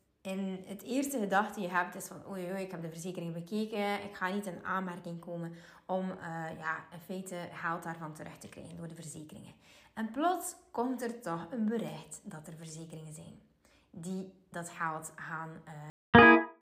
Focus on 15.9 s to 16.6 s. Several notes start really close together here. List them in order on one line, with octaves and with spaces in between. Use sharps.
A#3 G#4 E4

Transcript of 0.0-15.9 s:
in het eerste gedachte je hebt is van oei, oei, ik heb de verzekering bekeken. Ik ga niet in aanmerking komen om uh, ja, in feite geld daarvan terug te krijgen door de verzekeringen. En plots komt er toch een bericht dat er verzekeringen zijn die dat geld gaan uh,